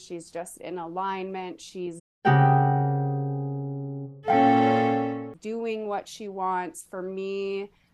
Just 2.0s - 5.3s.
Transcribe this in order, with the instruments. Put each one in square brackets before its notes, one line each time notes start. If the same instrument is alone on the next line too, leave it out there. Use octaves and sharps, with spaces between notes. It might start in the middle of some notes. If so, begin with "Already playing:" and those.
[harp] C#3 C4 G4 A#4 F#5 G5
[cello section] A#2 C#4 A4 [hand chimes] F5 G5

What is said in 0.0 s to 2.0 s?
She's just in alignment. She's